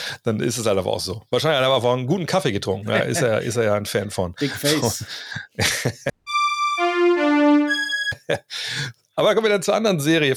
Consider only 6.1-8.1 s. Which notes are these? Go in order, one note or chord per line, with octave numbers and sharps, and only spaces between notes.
D6
F4
D4
G#6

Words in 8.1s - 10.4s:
aber kommen wir dann zur anderen Serie.